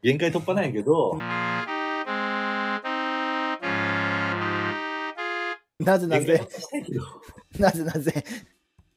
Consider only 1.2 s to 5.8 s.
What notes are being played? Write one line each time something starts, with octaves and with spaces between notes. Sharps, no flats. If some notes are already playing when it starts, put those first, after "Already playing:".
Already playing: A#2 F3
F4 G#4
D#4 G4
G#3 C4
C4 D#4
G#2 F3 C#4 F4
D#4 G4
F4 G#4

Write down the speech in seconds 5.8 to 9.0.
なぜなぜ？なぜなぜ？